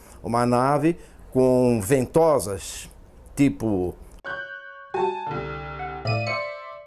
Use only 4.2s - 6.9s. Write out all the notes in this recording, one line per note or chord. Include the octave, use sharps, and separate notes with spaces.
C#5 F#6 G6
G3 F#4 G#5 A5
C2 D3
F#5
A2 D5 E5 F5 D#7
C5 D5 E5 C#7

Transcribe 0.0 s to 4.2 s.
uma nave com ventosas, tipo